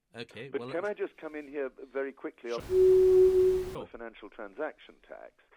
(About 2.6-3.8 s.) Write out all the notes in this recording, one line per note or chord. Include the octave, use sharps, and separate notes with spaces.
F#4